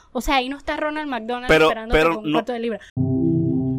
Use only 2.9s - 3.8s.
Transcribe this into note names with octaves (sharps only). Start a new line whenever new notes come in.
C3
E3
C3
C3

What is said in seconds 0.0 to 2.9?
O sea, ahí no está Ronald McDonald Pero- con un no- cuarto de libra.